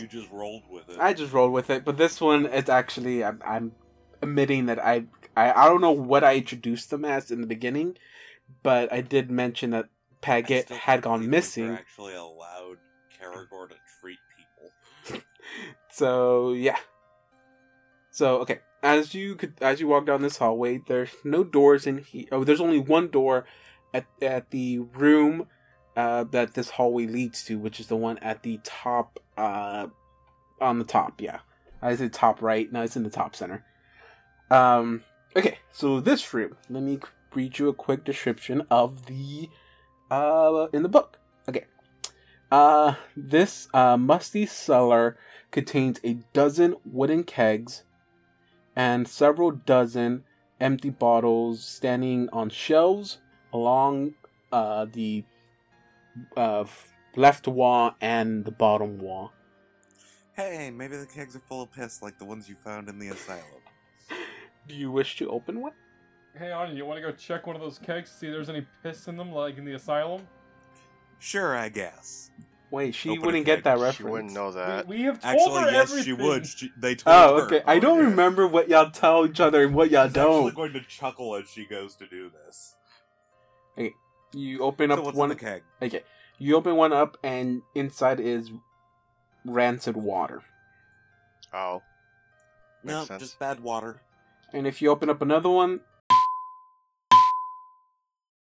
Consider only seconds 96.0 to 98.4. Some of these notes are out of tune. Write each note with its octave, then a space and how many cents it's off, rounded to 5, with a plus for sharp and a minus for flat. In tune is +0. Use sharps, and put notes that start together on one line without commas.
B5 +45
B5 +40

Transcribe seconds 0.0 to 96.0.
You just rolled with it. I just rolled with it, but this one it's actually I'm, I'm admitting that I, I I don't know what I introduced them as in the beginning, but I did mention that Paget had gone missing. actually allowed Karagor to treat people. So yeah. So okay, as you could as you walk down this hallway, there's no doors in here. Oh, there's only one door at at the room uh, that this hallway leads to, which is the one at the top. Uh, on the top, yeah. I said top right. No, it's in the top center. Um. Okay, so this room. Let me read you a quick description of the uh in the book. Okay. Uh, this uh, musty cellar contains a dozen wooden kegs and several dozen empty bottles standing on shelves along uh, the uh, left wall and the bottom wall. Hey, maybe the kegs are full of piss like the ones you found in the asylum. Do you wish to open one? Hey, Anya, you want to go check one of those kegs, see if there's any piss in them, like in the asylum? Sure, I guess. Wait, she Open a wouldn't keg. get that reference. She wouldn't know that. we, we have told Actually, her yes, everything. she would. She, they told Oh, her. okay. I don't yeah. remember what y'all tell each other and what y'all She's actually don't. She's going to chuckle as she goes to do this. Okay, You open up So what's one. in the keg? Okay. You open one up, and inside is rancid water. Oh, No, Makes sense. just bad water. And if you open up another one,